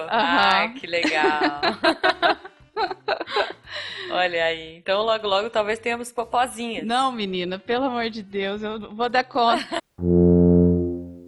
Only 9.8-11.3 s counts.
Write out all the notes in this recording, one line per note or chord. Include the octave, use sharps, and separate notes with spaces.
F2